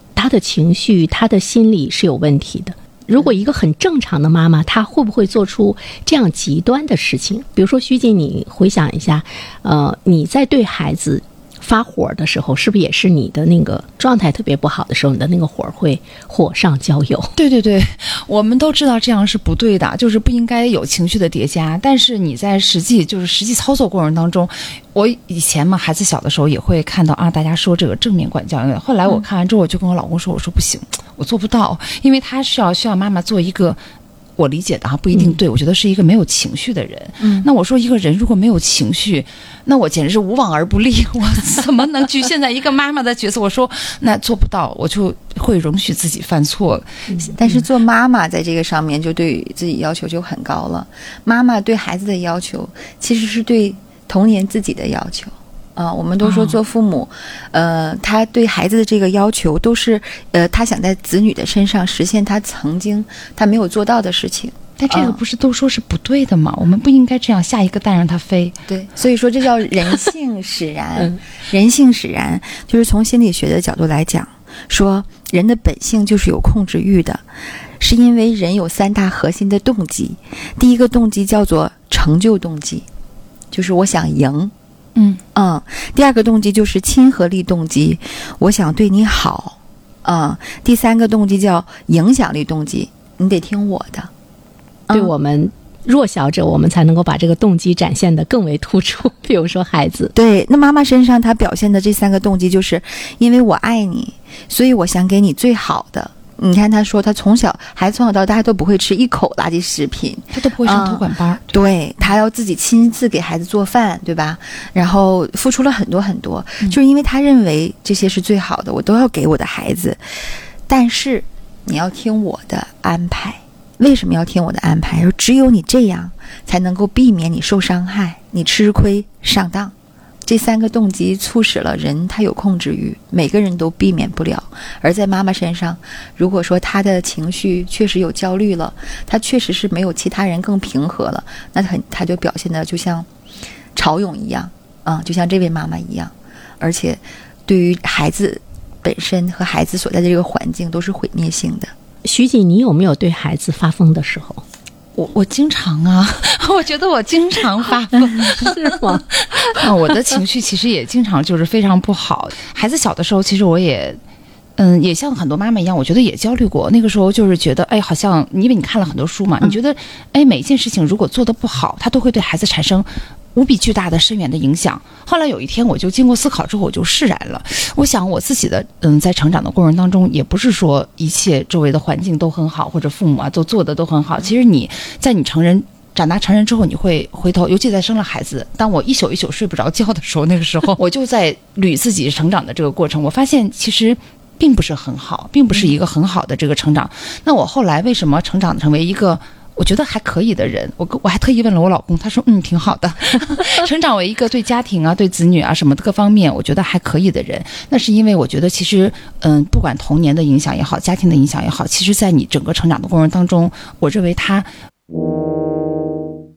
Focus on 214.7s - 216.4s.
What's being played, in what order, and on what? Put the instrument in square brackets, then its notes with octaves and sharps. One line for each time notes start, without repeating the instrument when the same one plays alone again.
[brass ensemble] E2 D#3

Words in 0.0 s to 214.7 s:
她的情绪、她的心理是有问题的。如果一个很正常的妈妈，她会不会做出这样极端的事情？比如说，徐静，你回想一下，呃，你在对孩子发火的时候，是不是也是你的那个状态特别不好的时候，你的那个火会火上浇油？对对对，我们都知道这样是不对的，就是不应该有情绪的叠加。但是你在实际就是实际操作过程当中，我以前嘛，孩子小的时候也会看到啊，大家说这个正面管教。后来我看完之后，我就跟我老公说，我说不行，我做不到，因为他需要需要妈妈做一个。我理解的哈不一定对，我觉得是一个没有情绪的人。嗯，那我说一个人如果没有情绪，那我简直是无往而不利。我怎么能局限在一个妈妈的角色？我说那做不到，我就会容许自己犯错。但是做妈妈在这个上面就对自己要求就很高了。妈妈对孩子的要求其实是对童年自己的要求。啊，我们都说做父母，呃，他对孩子的这个要求都是，呃，他想在子女的身上实现他曾经他没有做到的事情。但这个不是都说是不对的吗？我们不应该这样下一个蛋让他飞。对，所以说这叫人性使然。人性使然，就是从心理学的角度来讲，说人的本性就是有控制欲的，是因为人有三大核心的动机。第一个动机叫做成就动机，就是我想赢。嗯嗯，第二个动机就是亲和力动机，我想对你好。啊，第三个动机叫影响力动机，你得听我的。对我们弱小者，我们才能够把这个动机展现的更为突出。比如说孩子，对，那妈妈身上她表现的这三个动机，就是因为我爱你，所以我想给你最好的。你看，他说他从小孩子从小到大都不会吃一口垃圾食品，他都不会上托管班。对他要自己亲自给孩子做饭，对吧？然后付出了很多很多，就是因为他认为这些是最好的，我都要给我的孩子。但是你要听我的安排，为什么要听我的安排？说只有你这样才能够避免你受伤害，你吃亏上当。这三个动机促使了人，他有控制欲，每个人都避免不了。而在妈妈身上，如果说她的情绪确实有焦虑了，她确实是没有其他人更平和了，那很，她就表现的就像潮涌一样，啊，就像这位妈妈一样，而且对于孩子本身和孩子所在的这个环境都是毁灭性的。徐锦，你有没有对孩子发疯的时候？我我经常啊，我觉得我经常发疯，是吗？啊，我的情绪其实也经常就是非常不好。孩子小的时候，其实我也，嗯，也像很多妈妈一样，我觉得也焦虑过。那个时候就是觉得，哎，好像因为你看了很多书嘛，你觉得，哎，每一件事情如果做的不好，它都会对孩子产生。无比巨大的深远的影响。后来有一天，我就经过思考之后，我就释然了。我想我自己的，嗯，在成长的过程当中，也不是说一切周围的环境都很好，或者父母啊都做的都很好。其实你在你成人、长大成人之后，你会回头，尤其在生了孩子，当我一宿一宿睡不着觉的时候，那个时候我就在捋自己成长的这个过程。我发现其实并不是很好，并不是一个很好的这个成长。那我后来为什么成长成为一个？我觉得还可以的人，我我还特意问了我老公，他说嗯挺好的，成长为一个对家庭啊、对子女啊什么各方面，我觉得还可以的人，那是因为我觉得其实嗯，不管童年的影响也好，家庭的影响也好，其实在你整个成长的过程当中，我认为他